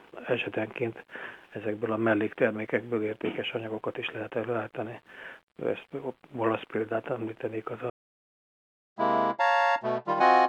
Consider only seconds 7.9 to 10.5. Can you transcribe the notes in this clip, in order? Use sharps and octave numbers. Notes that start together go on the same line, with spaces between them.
C3 G#3 A#3 E4
C#5 F5 A5 A#5
B2 A3
D#3 G3 F4
C4 F4 F#4 D#5 F#5 G#5